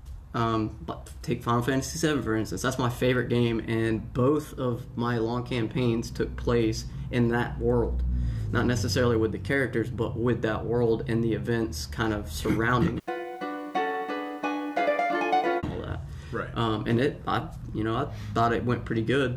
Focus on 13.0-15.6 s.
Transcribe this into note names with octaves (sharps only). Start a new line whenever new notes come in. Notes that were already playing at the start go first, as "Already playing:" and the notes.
F4 B4 F#5
D4 F#4 B4
C#4 F#4 A4 F#5
D4 G#4 B4
D4 F#4 B4 G#5
D4 F4 G#4 B4 F5
D5
F5
D4 F4 A4
G#5
F#5
C#4 F4 B4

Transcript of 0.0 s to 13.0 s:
um, but take Final Fantasy VII for instance. That's my favorite game, and both of my long campaigns took place in that world. Not necessarily with the characters, but with that world and the events kind of surrounding